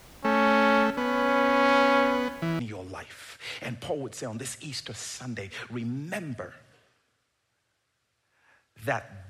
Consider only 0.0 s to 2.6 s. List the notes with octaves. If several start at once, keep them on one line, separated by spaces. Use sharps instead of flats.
A3 C#4
B3 C#4
E3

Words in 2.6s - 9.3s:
your life. And Paul would say on this Easter Sunday, remember that